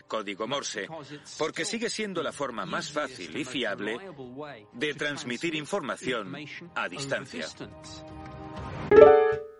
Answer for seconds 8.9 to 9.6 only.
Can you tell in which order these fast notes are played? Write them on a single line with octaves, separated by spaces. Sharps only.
G#4 A4 D5 F#5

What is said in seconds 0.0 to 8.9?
código Morse, porque sigue siendo la forma más fácil y fiable de transmitir información a distancia.